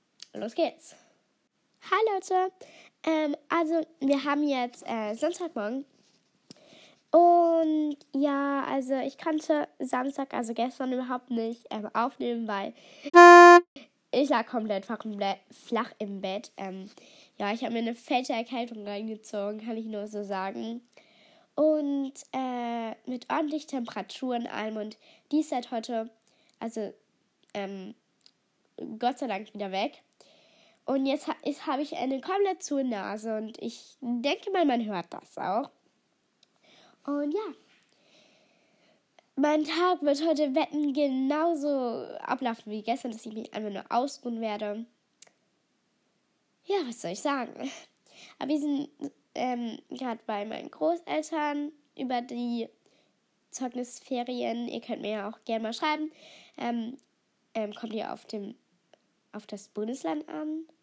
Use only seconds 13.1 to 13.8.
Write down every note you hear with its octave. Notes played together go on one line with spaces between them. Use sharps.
F4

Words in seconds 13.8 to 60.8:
ich lag komplett flach im Bett. Ähm, ja, ich habe mir eine fette Erkältung reingezogen, kann ich nur so sagen. Und äh, mit ordentlich Temperatur in allem. Und die ist seit heute, also ähm, Gott sei Dank wieder weg. Und jetzt ha habe ich eine komplett zu Nase und ich denke mal, man hört das auch. Und ja, mein Tag wird heute wetten genauso ablaufen wie gestern, dass ich mich einfach nur ausruhen werde. Ja, was soll ich sagen? Aber wir sind ähm, gerade bei meinen Großeltern über die Zeugnisferien. Ihr könnt mir ja auch gerne mal schreiben. Ähm, ähm, kommt ihr auf dem auf das Bundesland an,